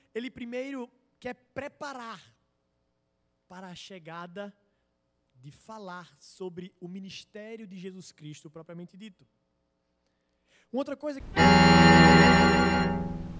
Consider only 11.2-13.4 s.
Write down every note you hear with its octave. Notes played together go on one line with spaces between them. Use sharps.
E2 E3 F#3 G4 G#4 F6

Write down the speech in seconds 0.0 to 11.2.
ele primeiro quer preparar para a chegada de falar sobre o ministério de Jesus Cristo propriamente dito. Uma outra coisa